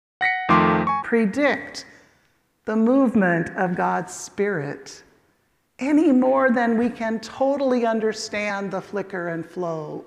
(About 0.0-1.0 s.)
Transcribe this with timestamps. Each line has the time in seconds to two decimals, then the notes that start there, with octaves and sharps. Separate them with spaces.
0.21 F#5 A#6 B6 C#7
0.49 F2 D#3 F3 A3 C6 D6
0.87 G#5 C#6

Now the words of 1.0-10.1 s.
predict the movement of God's Spirit any more than we can totally understand the flicker and flow